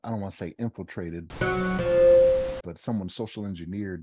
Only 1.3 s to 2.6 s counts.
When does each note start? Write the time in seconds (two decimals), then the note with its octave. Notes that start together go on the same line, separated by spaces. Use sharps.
1.41 F#3
1.79 F3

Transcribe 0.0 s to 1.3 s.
I don't want to say infiltrated,